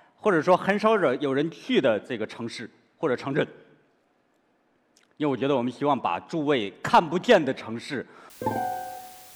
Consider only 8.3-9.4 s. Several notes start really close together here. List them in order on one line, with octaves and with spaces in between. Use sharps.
C5 A5 G5 F#5